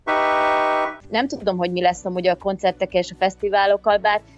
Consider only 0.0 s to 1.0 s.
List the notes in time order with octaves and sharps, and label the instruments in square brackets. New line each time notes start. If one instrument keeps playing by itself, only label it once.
[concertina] D#4 G4 B4 E5 C#6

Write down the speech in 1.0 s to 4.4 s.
Nem tudom, hogy mi lesz amúgy a koncertekkel és a fesztiválokkal, bár